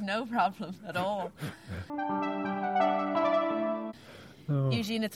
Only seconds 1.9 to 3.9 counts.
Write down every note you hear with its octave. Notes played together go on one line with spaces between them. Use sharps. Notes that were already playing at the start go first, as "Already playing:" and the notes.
Already playing: D4
G5
G3
E5
G3 G5
F#5
F#5
D4 E5
E5
E4 E5
D5
E5
A3